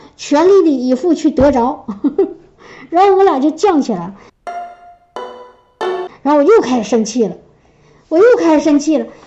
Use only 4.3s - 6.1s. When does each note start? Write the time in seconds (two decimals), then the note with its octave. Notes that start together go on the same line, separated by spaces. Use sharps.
4.47 F5
5.16 B4
5.81 F3 F#4 A4